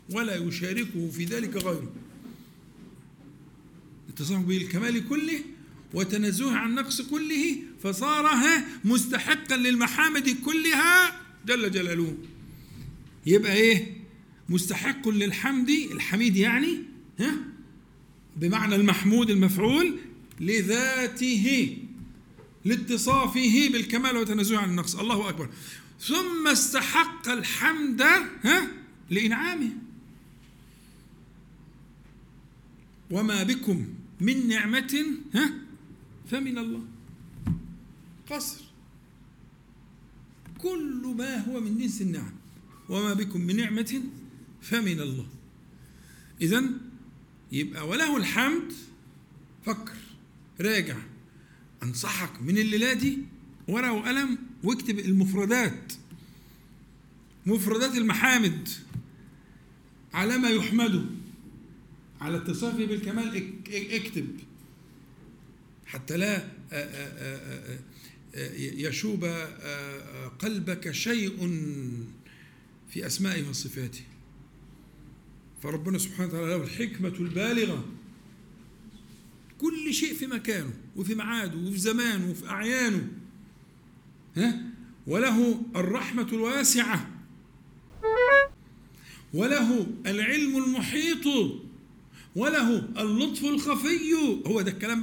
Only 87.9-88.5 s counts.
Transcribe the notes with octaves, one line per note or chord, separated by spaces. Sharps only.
A4
B4
C#5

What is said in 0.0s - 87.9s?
ولا يشاركه في ذلك غيره. اتصافه بالكمال كله وتنزهه عن النقص كله فصار مستحقا للمحامد كلها جل جلاله. يبقى إيه؟ مستحق للحمد الحميد يعني ها؟ بمعنى المحمود المفعول لذاته لاتصافه بالكمال وتنزهه عن النقص. الله أكبر. ثم استحق الحمد ها؟ لإنعامه. وما بكم من نعمة ها؟ فمن الله. قصر. كل ما هو من جنس النعم. وما بكم من نعمة فمن الله. إذا يبقى وله الحمد فكر راجع أنصحك من الليلة دي ورقة وقلم واكتب المفردات. مفردات المحامد على ما يحمده على اتصافه بالكمال اكتب. حتى لا يشوب قلبك شيء في أسمائه وصفاته. فربنا سبحانه وتعالى له الحكمة البالغة. كل شيء في مكانه وفي ميعاده وفي زمانه وفي أعيانه. ها؟ وله الرحمة الواسعة.